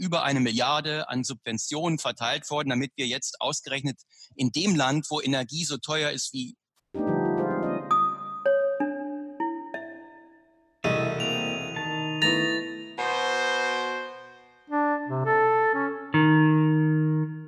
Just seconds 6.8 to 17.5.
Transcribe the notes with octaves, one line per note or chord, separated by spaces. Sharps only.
A3 B3 D4 D#4 G4
D3 F3 G3
F4
G#3 F4 G#4 C5
C4
A#3 C#4 D#5
D#6
C#5
D4
E4
E5
E1 C2 A3 D#5 E5 D#7
A#3 C4 F7
D#3 A5
A3 B3 E4 A#5 A6
B2 C5
D4
C3
A4
C#4
D#3